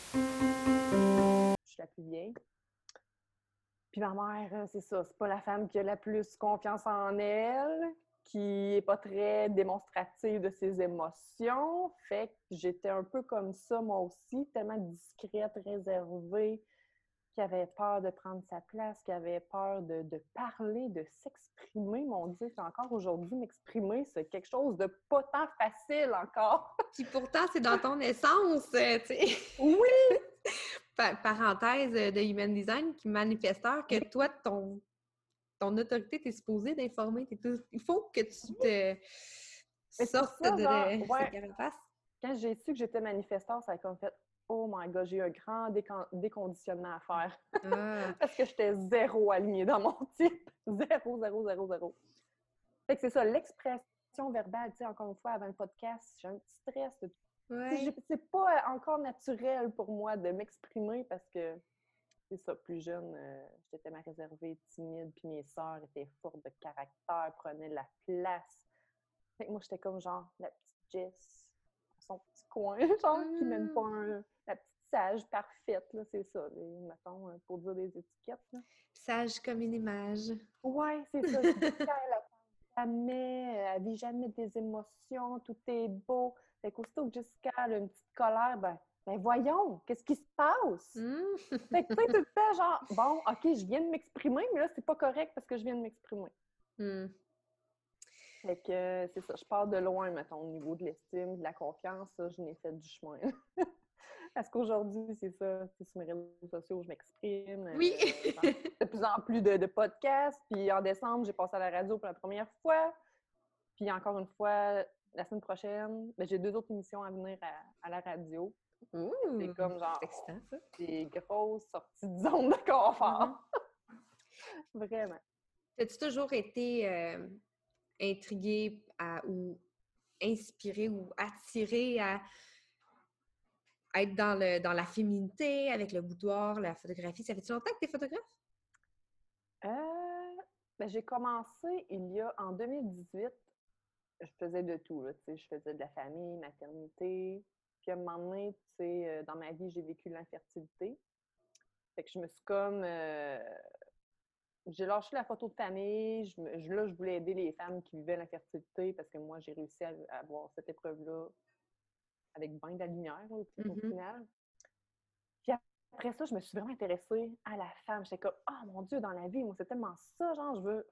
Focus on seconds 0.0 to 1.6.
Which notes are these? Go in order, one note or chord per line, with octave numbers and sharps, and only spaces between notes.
C4
C4
C4
G3
G3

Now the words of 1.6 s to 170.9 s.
Je suis la plus vieille. Puis ma mère, euh, c'est ça, c'est pas la femme qui a la plus confiance en elle, qui est pas très démonstrative de ses émotions. Fait que j'étais un peu comme ça, moi aussi, tellement discrète, réservée, qui avait peur de prendre sa place, qui avait peur de, parler, de s'exprimer. Mon Dieu, encore aujourd'hui, m'exprimer, c'est quelque chose de pas tant facile encore. Puis pourtant, c'est dans ton essence, euh, tu sais. Oui! parenthèse de Human Design qui manifesteur que toi, ton, ton autorité, t'es supposée d'informer. Il faut que tu te sortes de ouais. Quand j'ai su que j'étais manifesteur, ça a comme fait Oh my god, j'ai eu un grand déconditionnement à faire. Ah. Parce que j'étais zéro alignée dans mon type. Zéro, zéro, zéro, zéro. Fait que c'est ça, l'expression verbale, tu sais, encore une fois, avant le podcast, j'ai un petit stress. Ouais. C'est pas encore naturel pour moi de m'exprimer parce que, c'est ça, plus jeune, euh, j'étais tellement réservée, timide, puis mes sœurs étaient fortes de caractère, prenaient la place. Fait que moi, j'étais comme genre la petite Jess, son petit coin, genre, qui pas mm. un la petite sage parfaite, là, c'est ça, mettons, euh, pour dire des étiquettes. Sage comme une image. Oui, c'est ça. elle jamais, elle vit jamais des émotions, tout est beau. Fait qu'aussitôt que Jessica a une petite colère, ben, ben voyons, qu'est-ce qui se passe? Hmm. Fait que tu sais, tout le temps, genre, bon, OK, je viens de m'exprimer, mais là, c'est pas correct parce que je viens de m'exprimer. Hmm. Fait que euh, c'est ça, je pars de loin, mettons, au niveau de l'estime, de la confiance, ça, je n'ai fait du chemin. Parce qu'aujourd'hui, c'est ça, sais, sur mes réseaux sociaux, je m'exprime. Oui. euh, de plus en plus de, de podcasts. Puis en décembre, j'ai passé à la radio pour la première fois. Puis encore une fois, la semaine prochaine, ben, j'ai deux autres émissions à venir à, à la radio. C'est comme genre c'est excitant, ça. des grosses sorties de zone de confort. Mm-hmm. Vraiment. As-tu toujours été euh, intriguée à- ou inspirée ou attirée à être dans, le, dans la féminité, avec le boudoir, la photographie? Ça fait-tu longtemps que tu es photographe? Euh, ben, j'ai commencé il y a en 2018. Je faisais de tout. Je faisais de la famille, maternité. Puis à un moment donné, euh, dans ma vie, j'ai vécu l'infertilité. Fait que je me suis comme. euh, j'ai lâché la photo de famille. Je là, je voulais aider les femmes qui vivaient l'infertilité parce que moi, j'ai réussi à avoir cette épreuve-là avec bien de la lumière, au Mhm. final. Puis après ça, je me suis vraiment intéressée à la femme. J'étais comme, oh mon Dieu, dans la vie, moi, c'est tellement ça, genre, je veux